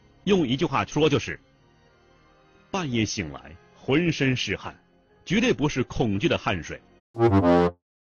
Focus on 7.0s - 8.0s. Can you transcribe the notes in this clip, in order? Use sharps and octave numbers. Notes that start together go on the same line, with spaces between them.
A#2
G2
F2